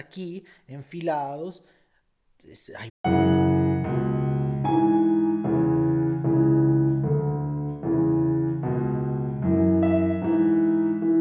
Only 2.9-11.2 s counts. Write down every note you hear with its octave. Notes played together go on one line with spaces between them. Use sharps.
F#2 C#3 E3 F#5
C#2 B2
G#2 E3 G#5
E2 C#3 E3
C#2 C#3 E3
D2 D3
E2 C#3 E3
C#2 B2
F#2 E3
E5
G#2 E3
E3